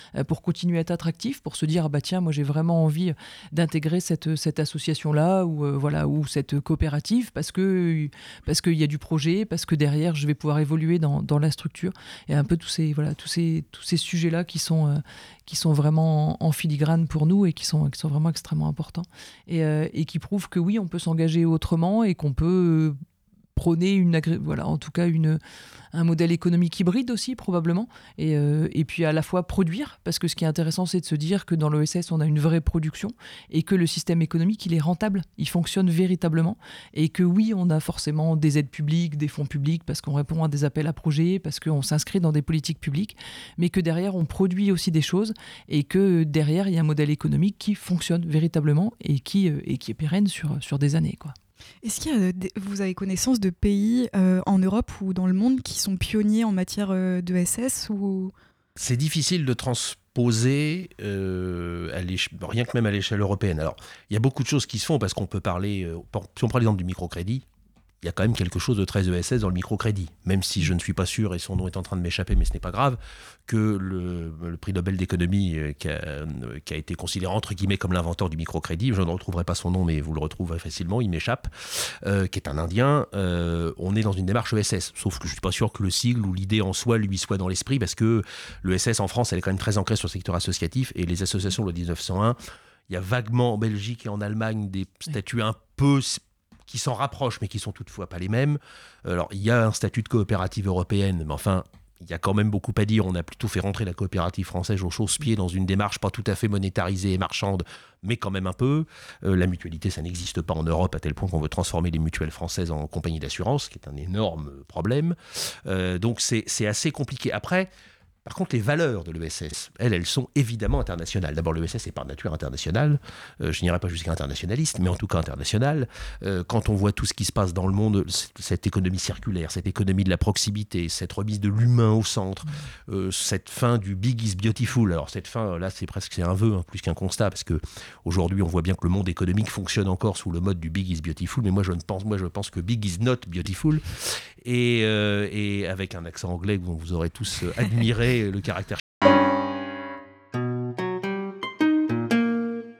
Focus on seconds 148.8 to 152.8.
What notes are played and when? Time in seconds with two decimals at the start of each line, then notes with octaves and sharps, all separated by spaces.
149.02 G2 C#4
150.34 B2
150.78 F#3
151.03 G3
151.43 C6
151.61 D#4
151.89 A#2
152.11 A#3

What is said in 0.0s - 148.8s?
euh, pour continuer à être attractif, pour se dire, ah bah tiens, moi j'ai vraiment envie d'intégrer cette, cette association-là ou, euh, voilà, ou cette coopérative parce que parce qu'il y a du projet, parce que derrière je vais pouvoir évoluer dans, dans la structure. Et un peu tous ces, voilà, tous ces, tous ces sujets-là qui sont, euh, qui sont vraiment en, filigrane pour nous et qui sont, qui sont vraiment extrêmement importants et, et qui prouvent que oui, on peut s'engager autrement et qu'on peut prôner une voilà en tout cas une un modèle économique hybride aussi probablement. Et, euh, et puis à la fois produire parce que ce qui est intéressant c'est de se dire que dans l'OSS on a une vraie production et que le système économique il est rentable il fonctionne véritablement et que oui on a forcément des aides publiques des fonds publics parce qu'on répond à des appels à projets parce qu'on s'inscrit dans des politiques publiques mais que derrière on produit aussi des choses et que derrière il y a un modèle économique qui fonctionne véritablement et qui euh, et qui est pérenne sur sur des années quoi est-ce y a, vous avez connaissance de pays euh, en Europe ou dans le monde qui sont pionniers en matière euh, de SS ou? C'est difficile de transposer euh, à rien que même à l'échelle européenne. Alors, il y a beaucoup de choses qui se font parce qu'on peut parler, euh, si on prend l'exemple du microcrédit, il y a quand même quelque chose de très ESS dans le microcrédit, même si je ne suis pas sûr, et son nom est en train de m'échapper, mais ce n'est pas grave, que le, le prix Nobel d'économie euh, qui, euh, qui, a été considéré entre guillemets comme l'inventeur du microcrédit, je ne retrouverai pas son nom, mais vous le retrouverez facilement, il m'échappe, euh, qui est un Indien, on est dans une démarche ESS, sauf que je ne suis pas sûr que le sigle ou l'idée en soi lui soit dans l'esprit, parce que l'ESS en France, elle est quand même très ancrée sur le secteur associatif, et les associations de 1901, il y a vaguement en Belgique et en Allemagne des statuts un peu qui s'en rapprochent, mais qui sont toutefois pas les mêmes. Alors, il y a un statut de coopérative européenne, mais enfin, il y a quand même beaucoup à dire. On a plutôt fait rentrer la coopérative française au chausse-pied dans une démarche pas tout à fait monétarisée et marchande, mais quand même un peu. Euh, la mutualité, ça n'existe pas en Europe à tel point qu'on veut transformer les mutuelles françaises en compagnie d'assurance, qui est un énorme problème. Euh, donc c'est assez compliqué. Après, par contre, les valeurs de l'ESS, elles, elles sont évidemment internationales. D'abord, l'ESS est par nature internationale. Euh, je n'irai pas jusqu'à internationaliste, mais en tout cas international. Euh, quand on voit tout ce qui se passe dans le monde, cette économie circulaire, cette économie de la proximité, cette remise de l'humain au centre, euh, cette fin du big is beautiful. Alors cette fin, là, c'est presque c'est un vœu hein, plus qu'un constat, parce que aujourd'hui, on voit bien que le monde économique fonctionne encore sous le mode du big is beautiful. Mais moi, je ne pense, moi, je pense que big is not beautiful. Et, euh, et avec un accent anglais que vous aurez tous admiré malgré le caractère